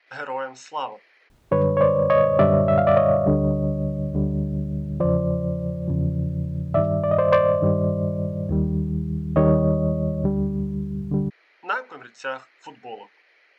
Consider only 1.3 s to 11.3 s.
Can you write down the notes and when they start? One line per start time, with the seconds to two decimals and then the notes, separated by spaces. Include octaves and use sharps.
1.51 F#2 D3 G3 B4 C#5
1.77 C#5
1.81 C5 D5
2.10 C#5 D#5
2.39 F#2 D3 G3 D5 E5
2.68 E5
2.78 F5
2.87 D5 E5
2.96 C#5 D#5
3.26 D2 D3 G3
4.14 D2 D3 G3
5.00 E2 C#3 F3 C5 D5
5.88 E2 C#3 F3
6.74 G2 D#3 G3 D5 E5
7.04 D5
7.11 D#5
7.18 C5 D5
7.32 C5 D5
7.62 G2 D#3 G3
8.49 D#2 D#3 G3
9.36 D#2 D#3 G3 C#5 D#5
10.23 D2 D3 G3
11.12 D3 G3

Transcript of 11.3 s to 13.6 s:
на комірцях футболу.